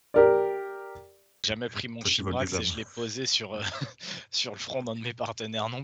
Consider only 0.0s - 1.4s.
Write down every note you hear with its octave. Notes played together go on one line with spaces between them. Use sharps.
G4 A#4 D5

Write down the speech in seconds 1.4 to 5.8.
jamais pris mon chibrax et je l'ai posé sur, euh, sur le front d'un de mes partenaires non